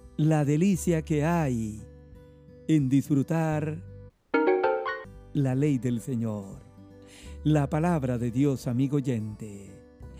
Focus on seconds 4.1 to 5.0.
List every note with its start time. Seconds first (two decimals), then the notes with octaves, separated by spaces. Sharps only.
4.34 C#4 D#4 A#4 F6 C#7
4.47 F#4 C#5 G5 C#7
4.63 A4 C5 G5 A5 F6
4.86 C6 C#6 F#6 A#6